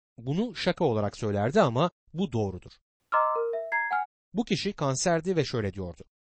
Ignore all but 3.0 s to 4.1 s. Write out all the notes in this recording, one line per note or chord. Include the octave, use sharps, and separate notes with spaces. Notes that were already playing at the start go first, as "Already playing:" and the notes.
D#5 A#5 C6 D6 E6 F6
A#4
E5
A#5 G#6 C7
F#5 G#5 F6